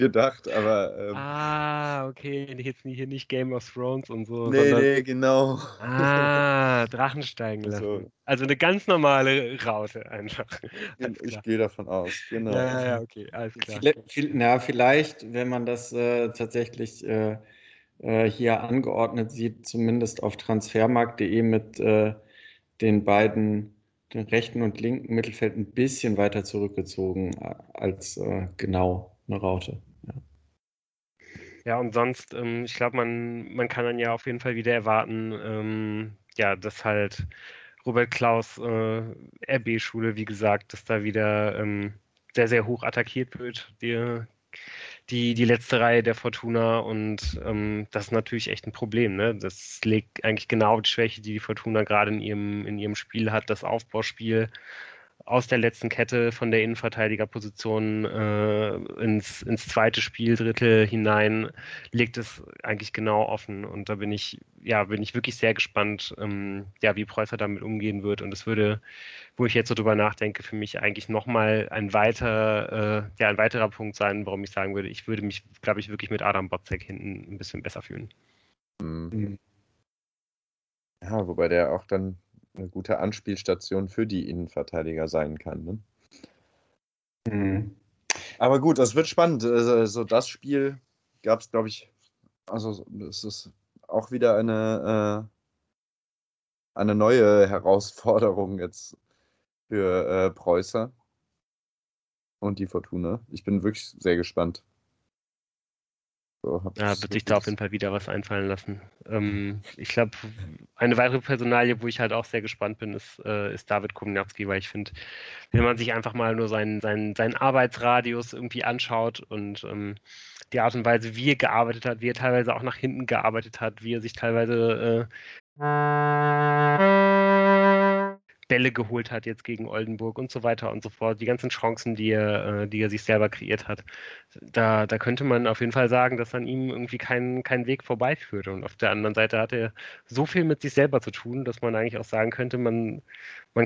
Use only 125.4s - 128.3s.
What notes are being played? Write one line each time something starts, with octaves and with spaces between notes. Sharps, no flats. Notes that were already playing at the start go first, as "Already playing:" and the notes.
D3
G3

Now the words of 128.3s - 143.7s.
Bälle geholt hat jetzt gegen Oldenburg und so weiter und so fort, die ganzen Chancen, die er, äh, die er sich selber kreiert hat, da, da könnte man auf jeden Fall sagen, dass an ihm irgendwie kein, kein Weg vorbeiführt. Und auf der anderen Seite hat er so viel mit sich selber zu tun, dass man eigentlich auch sagen könnte, man, man